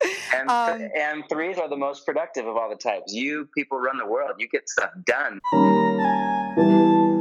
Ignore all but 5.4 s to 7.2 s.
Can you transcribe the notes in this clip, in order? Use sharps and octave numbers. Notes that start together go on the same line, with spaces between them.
B5
D#3 G3 A#3 C#4 A#5
A5
G#5
E3 G3 B3 A5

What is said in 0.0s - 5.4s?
And, um, and threes are the most productive of all the types. You people run the world. You get stuff done.